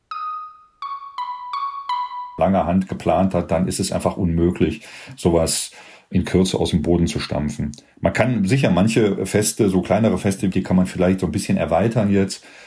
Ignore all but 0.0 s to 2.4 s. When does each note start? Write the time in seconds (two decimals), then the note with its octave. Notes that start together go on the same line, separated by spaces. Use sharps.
0.11 D#6
0.82 C#6
1.18 B5
1.53 C#6
1.89 B5